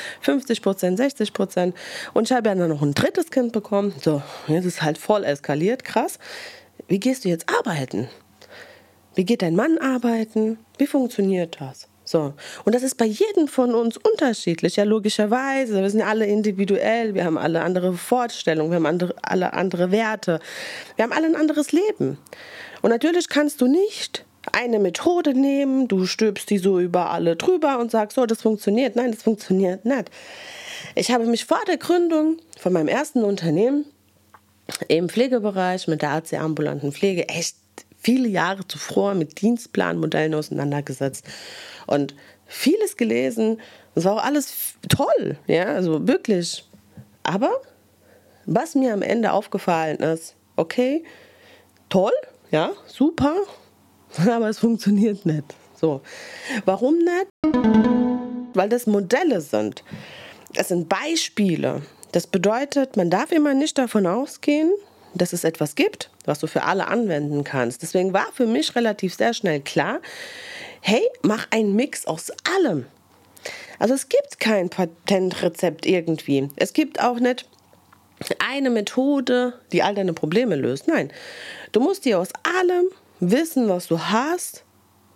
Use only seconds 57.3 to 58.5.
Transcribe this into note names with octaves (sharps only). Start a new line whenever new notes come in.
D#4
B3
A3
A3
B3